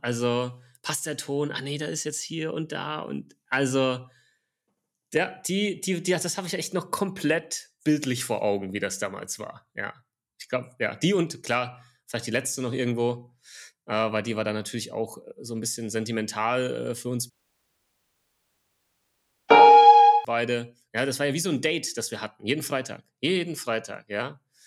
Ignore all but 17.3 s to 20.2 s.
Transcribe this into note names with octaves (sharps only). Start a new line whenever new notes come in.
A#4 G#5 A#5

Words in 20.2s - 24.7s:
beide. Ja, das war ja wie so ein Date, das wir hatten, jeden Freitag. Jeden Freitag, ja.